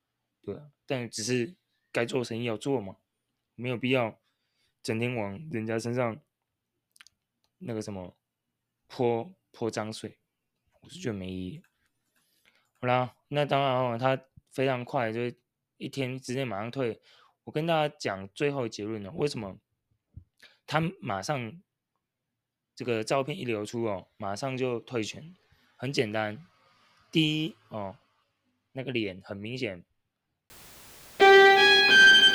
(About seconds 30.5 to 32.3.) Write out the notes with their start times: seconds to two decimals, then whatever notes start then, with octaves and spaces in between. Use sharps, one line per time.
31.20 G4
31.56 G#5
31.90 G6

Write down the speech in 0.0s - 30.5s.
对，但只是。该做生意要做嘛，没有必要整天往人家身上那个什么泼泼脏水，我是觉得没意义。好啦，那当然哦，他非常快，就一天之内马上退。我跟大家讲最后结论了，为什么他马上这个照片一流出哦，马上就退权？很简单，第一哦，那个脸很明显。